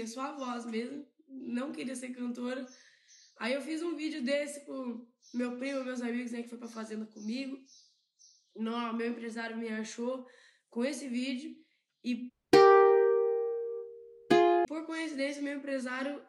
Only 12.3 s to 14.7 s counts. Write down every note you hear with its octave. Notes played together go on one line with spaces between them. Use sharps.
G4 A#4
F4 G#4